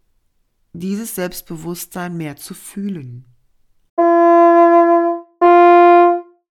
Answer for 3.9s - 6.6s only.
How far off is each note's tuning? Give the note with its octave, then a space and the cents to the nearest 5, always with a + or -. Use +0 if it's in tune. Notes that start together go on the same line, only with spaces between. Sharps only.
F4 -45
F4 +0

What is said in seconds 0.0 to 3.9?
dieses Selbstbewusstsein mehr zu fühlen.